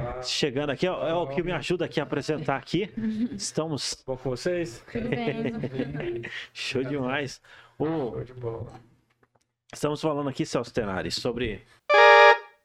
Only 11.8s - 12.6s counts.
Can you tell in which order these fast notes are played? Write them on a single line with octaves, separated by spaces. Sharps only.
D5 G#4 A#4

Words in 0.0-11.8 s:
chegando aqui, ó, é o que me ajuda aqui a apresentar aqui. Estamos Bom com vocês? Tudo bem. show demais. O, Show de bola. estamos falando aqui, Celso Tenari, sobre